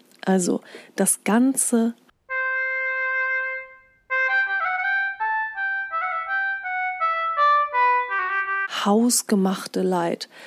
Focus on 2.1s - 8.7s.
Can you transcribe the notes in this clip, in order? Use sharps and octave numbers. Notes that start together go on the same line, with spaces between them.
C5
C5
G5
G5
E5
F#5
F#5
G5
A5
G5
E5
F#5
E5
G5
F#5
E5
D5
B4
G4
F#4
G4
G4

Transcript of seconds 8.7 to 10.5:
hausgemachte Leid,